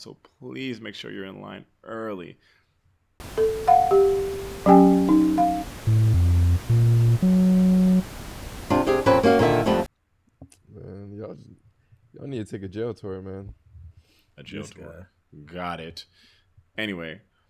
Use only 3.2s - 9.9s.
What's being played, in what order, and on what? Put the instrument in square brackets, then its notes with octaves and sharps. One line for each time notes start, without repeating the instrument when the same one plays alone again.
[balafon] A4
F5 F#5
G4
F#3 C#4 G4 G5 G#5
D#4
F5
[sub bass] A2
F2
A#2
F#3
[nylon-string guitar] C3 D4 F4
C3 G4 G#4
F2 A#2 C4 C#4 B4
A#3 C#4 F#4 F5
A#2 D3 D#3 E5
F2 F3 G3 A3 B3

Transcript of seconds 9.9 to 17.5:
man, y'all, y'all need to take a jail tour, man. A jail This tour. Got it. Anyway,